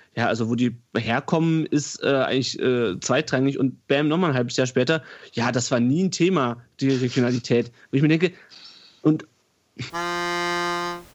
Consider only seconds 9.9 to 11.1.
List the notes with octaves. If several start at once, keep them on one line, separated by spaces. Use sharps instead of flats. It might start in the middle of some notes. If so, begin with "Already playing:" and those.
F3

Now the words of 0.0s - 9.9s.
ja, also wo die herkommen, ist äh, eigentlich äh, zweitrangig und bam, nochmal ein halbes Jahr später, ja, das war nie ein Thema, die Regionalität. Wo ich mir denke, und,